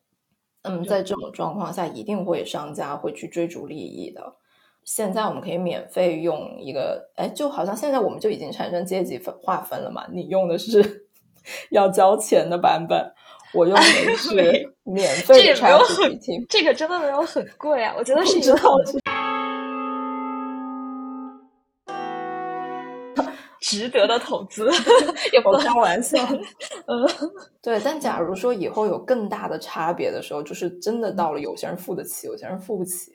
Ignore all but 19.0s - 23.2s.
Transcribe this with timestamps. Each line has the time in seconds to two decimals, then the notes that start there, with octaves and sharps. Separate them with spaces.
19.07 C4 G#4 A4 C#5
21.88 E3 A3 B3 F#4 G4
22.50 C4 B4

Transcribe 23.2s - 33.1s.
值得的投资，也不开玩笑。嗯，对。但假如说以后有更大的差别的时候，就是真的到了有些人付得起，有些人付不起